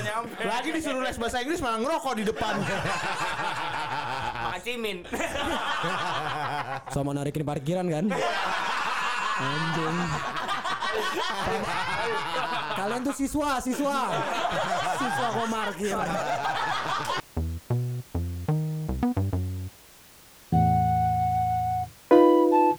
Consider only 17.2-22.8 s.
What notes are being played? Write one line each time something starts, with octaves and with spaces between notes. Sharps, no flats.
E2
B2
F2
D#3
C2
B3
G2
F#2
E2 A2 F#5
D#4 F4 B4 B5
A5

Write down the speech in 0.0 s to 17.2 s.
lagi disuruh les bahasa Inggris malah ngerokok di depan. Makan cimin. Sama narikin parkiran kan? Anjing. Kalian tuh siswa, siswa. Siswa kok parkir.